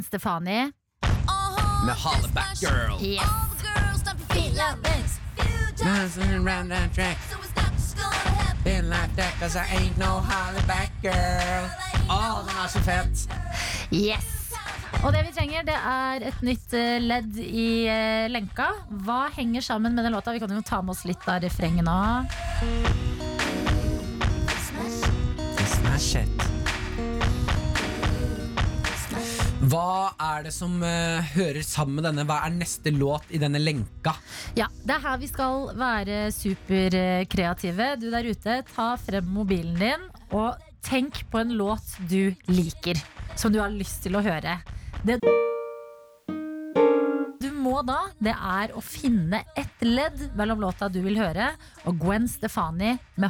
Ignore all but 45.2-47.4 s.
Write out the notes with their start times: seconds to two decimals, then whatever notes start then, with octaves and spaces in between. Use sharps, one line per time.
45.23 A#4 D5
46.28 D#4
46.75 C#4 D4 A4 A#4 C5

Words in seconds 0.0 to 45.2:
Stefani. med Hollaback Girl. Yes. All track, been den er så fett! yes. Og det vi trenger, det er et nytt eh, ledd i eh, lenka. Hva henger sammen med den låta? Vi kan jo ta med oss litt av refrenget nå. Hva er det som uh, hører sammen med denne? Hva er neste låt i denne lenka? Ja, Det er her vi skal være superkreative. Du der ute, ta frem mobilen din og tenk på en låt du liker. Som du har lyst til å høre. Det